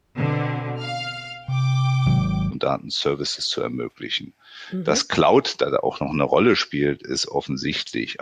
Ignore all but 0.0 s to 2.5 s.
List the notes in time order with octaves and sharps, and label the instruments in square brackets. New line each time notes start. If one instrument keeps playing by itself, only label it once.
[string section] B2 D3 C4
F5 F6
[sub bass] C3 [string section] G5 D6
[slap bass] G#1 F#3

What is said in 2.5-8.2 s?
und Datenservices zu ermöglichen. Mhm. Dass Cloud da auch noch eine Rolle spielt, ist offensichtlich,